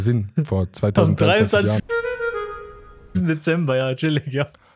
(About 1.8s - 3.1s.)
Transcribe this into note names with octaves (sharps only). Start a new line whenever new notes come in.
A#4
B4
A#4
G#4